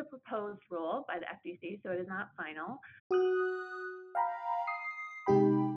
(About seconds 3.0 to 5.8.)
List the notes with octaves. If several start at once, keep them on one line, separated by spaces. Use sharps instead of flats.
F#4 D#6 F#6
F5 G5 A#5 B5
D#6 C7
C3 G#3 D#4 G4 G5 B5